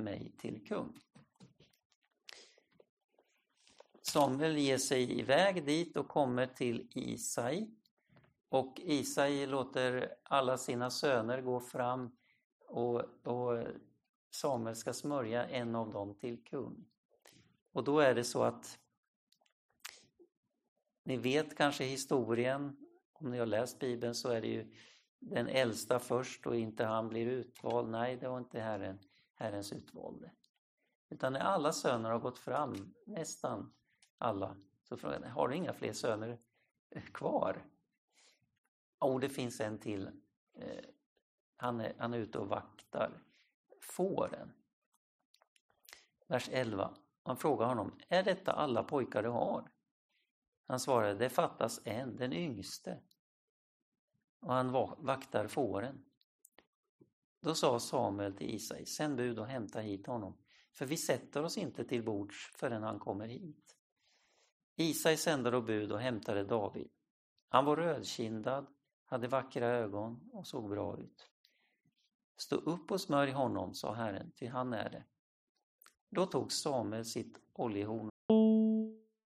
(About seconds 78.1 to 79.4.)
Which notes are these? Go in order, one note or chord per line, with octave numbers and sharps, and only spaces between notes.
A3